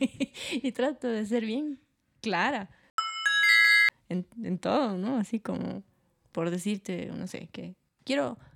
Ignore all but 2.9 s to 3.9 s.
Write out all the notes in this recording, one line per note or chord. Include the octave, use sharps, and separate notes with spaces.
E6
G#6
C7
B6
C7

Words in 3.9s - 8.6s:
en, en, todo, ¿no? Así como por decirte, no sé, que quiero